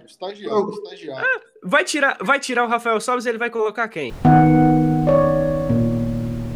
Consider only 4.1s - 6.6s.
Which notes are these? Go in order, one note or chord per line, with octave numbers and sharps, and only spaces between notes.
D#3 B3 F#5
C#5 D5
A#2